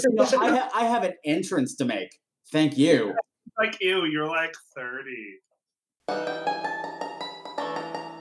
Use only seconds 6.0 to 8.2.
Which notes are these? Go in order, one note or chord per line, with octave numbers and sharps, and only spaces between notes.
E3 G3 D#4 F#5
G5
G#5
A5
A#5
A#5
B5
B5
E3 A3 D4 A#5
A#5
A#5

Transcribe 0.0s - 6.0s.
host." I, ha- I have an entrance to make. Thank you. like, ew, you're like 30.